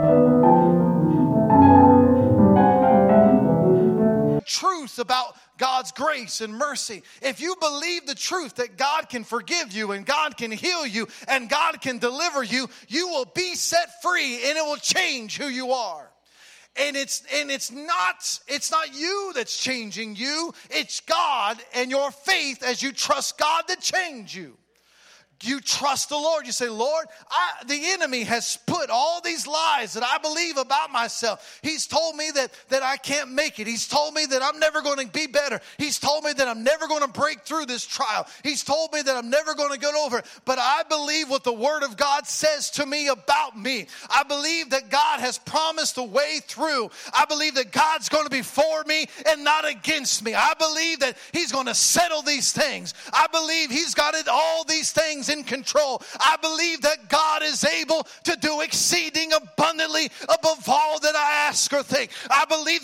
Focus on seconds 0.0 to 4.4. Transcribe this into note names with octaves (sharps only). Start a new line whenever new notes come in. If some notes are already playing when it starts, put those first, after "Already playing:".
Already playing: D#3 D5 E5
B3
B3
F3 G5 A5
F3
A#3
D#3
C3
A3
F#2 A5
G#5
B3
G5 A5
B3
C4
G#2
G3
C4 F#5 G#5
C4
F5 G5
G3
G#3 E5 F#5
C3
E3
F#3
A3
A3
D3